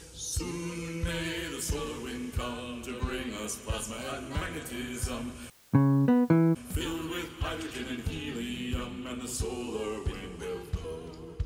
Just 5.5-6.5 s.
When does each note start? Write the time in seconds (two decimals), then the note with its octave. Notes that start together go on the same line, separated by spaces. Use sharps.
5.75 C#3
6.08 B3
6.30 E3